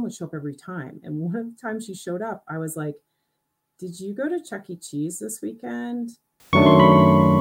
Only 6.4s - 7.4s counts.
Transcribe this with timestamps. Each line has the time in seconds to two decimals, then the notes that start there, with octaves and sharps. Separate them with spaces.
6.53 F#2 D#3 F#3 A3 D4 C#6
6.66 C6
6.80 B5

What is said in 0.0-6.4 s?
would show up every time. And one of the times she showed up, I was like, Did you go to Chuck E. Cheese this weekend?